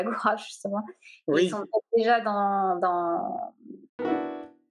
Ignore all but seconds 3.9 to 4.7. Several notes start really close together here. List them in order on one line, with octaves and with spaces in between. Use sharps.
B3 A#4 F#4 E4 D4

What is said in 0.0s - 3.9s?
gauche, justement. Ils sont déjà dans, dans,